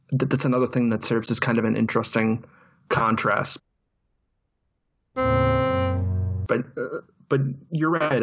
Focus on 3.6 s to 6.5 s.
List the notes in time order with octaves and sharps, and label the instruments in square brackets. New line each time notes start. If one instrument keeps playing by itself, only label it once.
[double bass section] D#2 A2 C#3 [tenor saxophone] C4
[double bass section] F#2 A#2